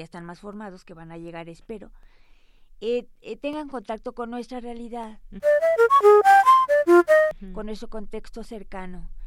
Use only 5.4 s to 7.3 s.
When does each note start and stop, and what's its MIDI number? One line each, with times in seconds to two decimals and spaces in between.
5.44 5.60 74
5.61 5.75 76
5.78 5.86 70
5.90 6.01 85
6.02 6.21 68
6.24 6.44 79
6.45 6.64 84
6.68 6.81 74
6.87 7.00 65
7.08 7.26 75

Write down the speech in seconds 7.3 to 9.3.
con nuestro contexto cercano